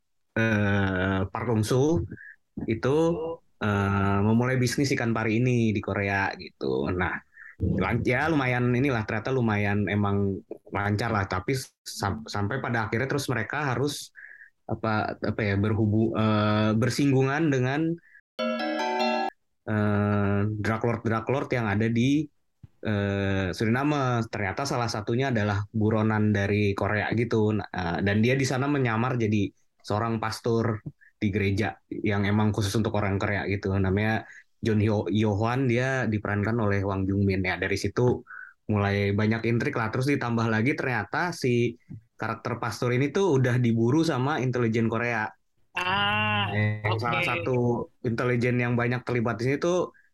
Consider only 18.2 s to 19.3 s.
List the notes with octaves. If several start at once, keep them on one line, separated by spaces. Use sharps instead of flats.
A#3 C5 D#5
D#4 D5 F#5
F#4 F#5 A5
A#3 D#5 G5